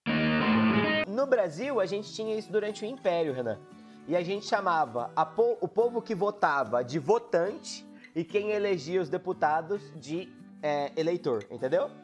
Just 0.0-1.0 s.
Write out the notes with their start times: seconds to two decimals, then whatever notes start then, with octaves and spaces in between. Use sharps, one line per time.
0.07 A#3 D#4
0.41 A3 C5
0.55 A2
0.70 F#3 G#3
0.84 D#4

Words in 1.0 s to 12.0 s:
No Brasil, a gente tinha isso durante o Império, Renan. E a gente chamava po o povo que votava de votante e quem elegia os deputados de é, eleitor, entendeu?